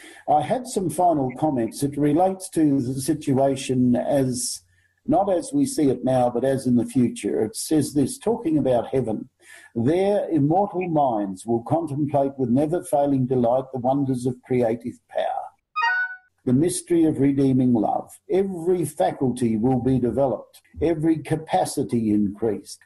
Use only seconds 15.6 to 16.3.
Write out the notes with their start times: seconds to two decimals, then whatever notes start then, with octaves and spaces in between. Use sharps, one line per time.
15.76 D#6
15.82 A#5
15.87 F#5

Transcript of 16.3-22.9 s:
the mystery of redeeming love. Every faculty will be developed, every capacity increased.